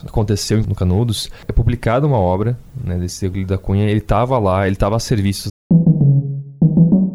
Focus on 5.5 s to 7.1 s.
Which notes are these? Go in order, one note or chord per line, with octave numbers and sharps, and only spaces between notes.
E3
D#3
C#3
D#3
E3
F#3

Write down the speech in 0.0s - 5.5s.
aconteceu no Canudos, é publicada uma obra né, desse Euclides da Cunha, ele estava lá, ele estava a serviço